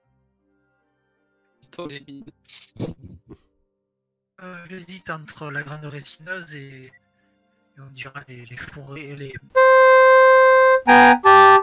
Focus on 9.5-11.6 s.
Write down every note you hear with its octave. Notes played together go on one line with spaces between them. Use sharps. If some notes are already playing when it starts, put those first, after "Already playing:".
C5
B3 G5 G#5 A#5
G4 A5